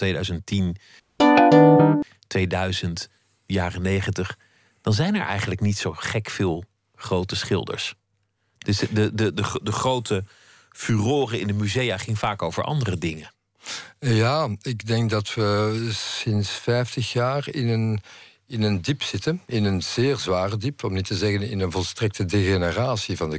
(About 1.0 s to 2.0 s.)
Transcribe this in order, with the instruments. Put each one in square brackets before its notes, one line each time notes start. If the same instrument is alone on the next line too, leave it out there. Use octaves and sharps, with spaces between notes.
[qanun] B3 D4 D5
[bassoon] F4 [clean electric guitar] B4 G5 G#5
[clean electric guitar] D#3 [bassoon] B3 [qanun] D4
[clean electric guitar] D#3 G3 D#4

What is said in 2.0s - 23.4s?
2000, de jaren 90, dan zijn er eigenlijk niet zo gek veel grote schilders. Dus de, de, de, de, de grote furoren in de musea ging vaak over andere dingen. Ja, ik denk dat we sinds 50 jaar in een, in een diep zitten. In een zeer zware diep, om niet te zeggen in een volstrekte degeneratie van de